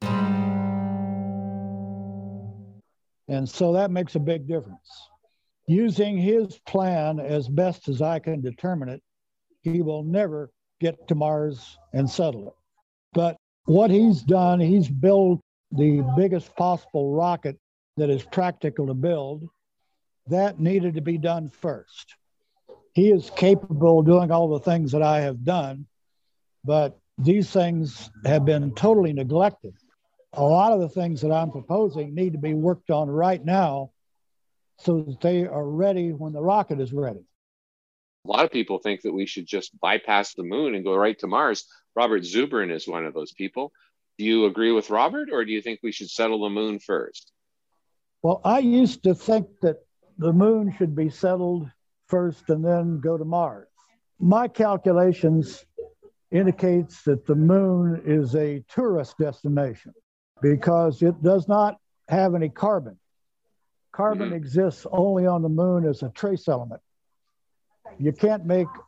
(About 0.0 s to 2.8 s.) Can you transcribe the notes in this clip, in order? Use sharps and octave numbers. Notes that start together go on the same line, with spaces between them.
G#2 G3 G#3